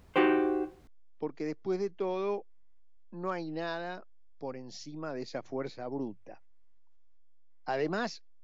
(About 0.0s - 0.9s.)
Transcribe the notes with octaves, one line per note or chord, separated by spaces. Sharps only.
D#4 F#4 G4 C5